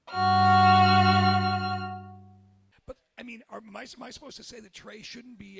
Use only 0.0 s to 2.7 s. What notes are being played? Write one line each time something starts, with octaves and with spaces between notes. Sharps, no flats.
G2 F#4 F6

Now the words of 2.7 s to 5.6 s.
But I mean, are, am, I, am I supposed to say that Trae shouldn't be